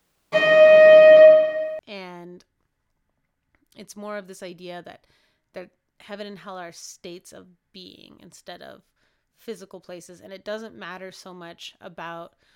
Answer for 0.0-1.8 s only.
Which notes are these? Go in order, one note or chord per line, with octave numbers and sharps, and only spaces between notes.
D#5